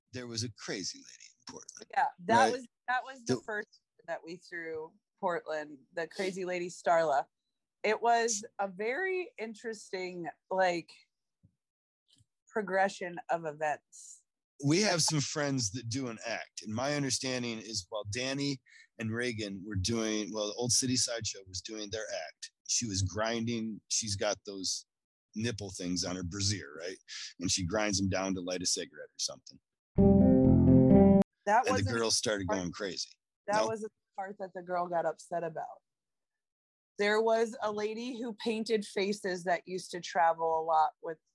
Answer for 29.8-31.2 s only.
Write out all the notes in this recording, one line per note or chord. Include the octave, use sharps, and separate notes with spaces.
F1 G3
C3
F1
C3
F1 G3